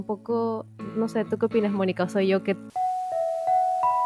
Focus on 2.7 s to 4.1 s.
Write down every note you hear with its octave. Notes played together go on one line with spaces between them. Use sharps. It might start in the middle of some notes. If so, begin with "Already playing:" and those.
F#5
E5
F#5
B5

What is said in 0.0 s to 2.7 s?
poco, no sé, ¿tú qué opinas, Mónica? Soy yo que